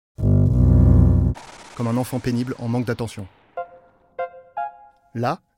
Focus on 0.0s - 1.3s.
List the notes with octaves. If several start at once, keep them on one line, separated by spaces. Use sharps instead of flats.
G1
B1 F2